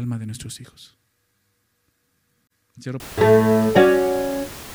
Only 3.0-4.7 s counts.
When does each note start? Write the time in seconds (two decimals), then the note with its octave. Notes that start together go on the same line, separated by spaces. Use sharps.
3.17 A2 A3
3.75 C#4 F#4 D5